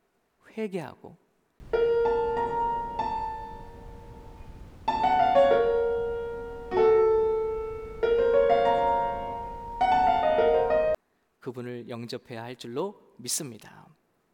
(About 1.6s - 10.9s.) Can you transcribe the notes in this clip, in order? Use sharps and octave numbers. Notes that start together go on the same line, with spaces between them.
A#4
A5
A#5
A5
A5
F#5
F5
C#5
A#4
F#4
A4
A#4
C5
C#5
F5
A#5
F#5
A5
F5
D#5
A#4
C5
D#5